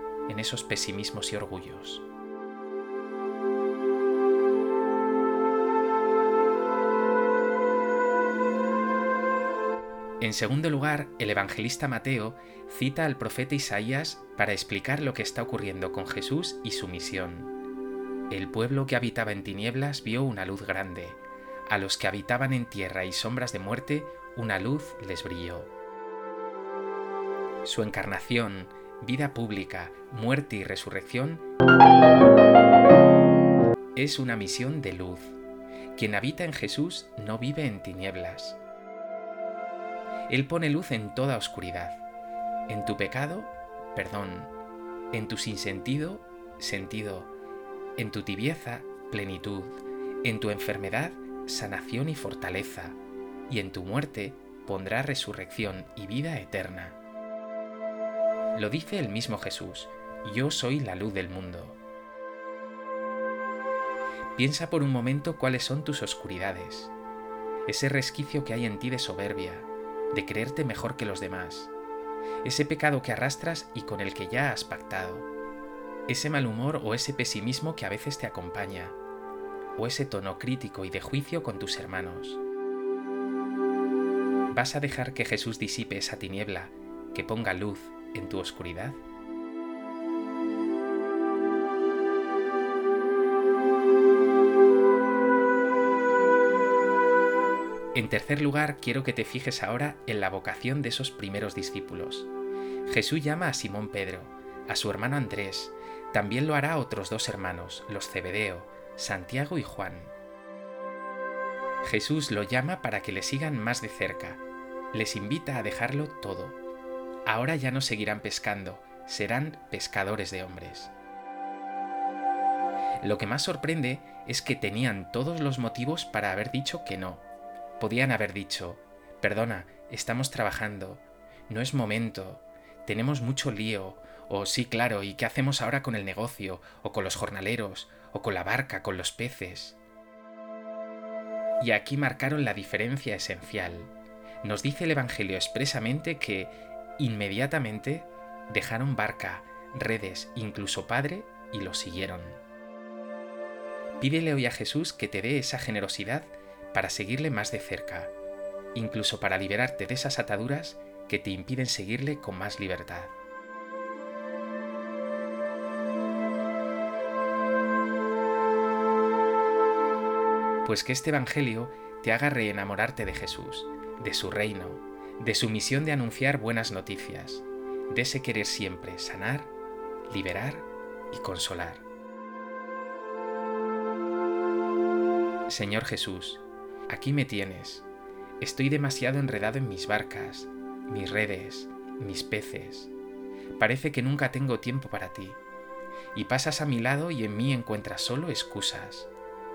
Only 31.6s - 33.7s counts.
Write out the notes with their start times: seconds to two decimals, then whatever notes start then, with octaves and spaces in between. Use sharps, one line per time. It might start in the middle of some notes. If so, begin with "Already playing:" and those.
Already playing: C3 F3 C4 G4 G6
31.68 F6
31.80 G#5
31.85 G5
32.02 D#5
32.15 D#5
32.20 A#2 G#3 C4 D#4 G4 C#5
32.37 D#5
32.55 F5
32.73 F5
32.85 C#5
32.89 C#3 F3 G#3 C4 D#4 D#5
33.59 A#2